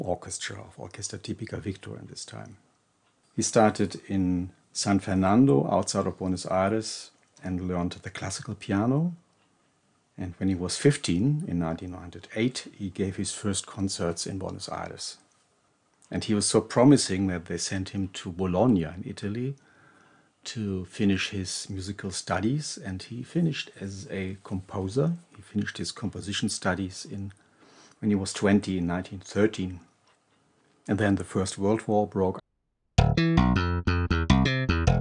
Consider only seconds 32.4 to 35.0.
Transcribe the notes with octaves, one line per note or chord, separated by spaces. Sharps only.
D1
E3
B1
F2
F2
E2
C2
C3
E2
E1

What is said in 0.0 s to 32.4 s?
orchestra of Orchestra Tipica Victor in this time. He started in San Fernando, outside of Buenos Aires, and learned the classical piano. And when he was 15, in 1908, he gave his first concerts in Buenos Aires. And he was so promising that they sent him to Bologna in Italy to finish his musical studies. And he finished as a composer. He finished his composition studies in when he was 20 in 1913. And then the First World War broke